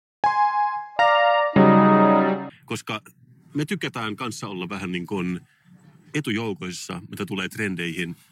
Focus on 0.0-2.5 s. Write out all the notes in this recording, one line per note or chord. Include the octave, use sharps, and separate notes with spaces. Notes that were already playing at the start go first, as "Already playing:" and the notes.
G#5 C6
D5 F5 A#5 A#6
C#3 F#3 G3 D#4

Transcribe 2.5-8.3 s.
Koska me tykätään kanssa olla vähän niin kuin etujoukoissa, mitä tulee trendeihin